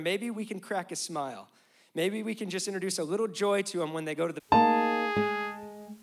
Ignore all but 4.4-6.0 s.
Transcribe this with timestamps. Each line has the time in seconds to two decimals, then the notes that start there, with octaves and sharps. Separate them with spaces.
4.52 A#3 D#4 G#4 A5
5.16 G#3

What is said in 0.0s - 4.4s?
Maybe we can crack a smile. Maybe we can just introduce a little joy to them when they go to the